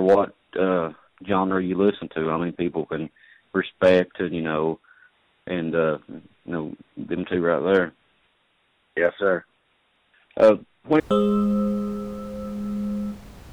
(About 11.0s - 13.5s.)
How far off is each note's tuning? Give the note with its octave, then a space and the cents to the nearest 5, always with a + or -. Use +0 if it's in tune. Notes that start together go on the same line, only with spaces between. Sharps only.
G#3 -15 C5 +5 E6 +0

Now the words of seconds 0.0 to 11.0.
what uh genre you listen to. I mean, people can respect and you know, and uh you know them two right there. Yes, sir. Uh, when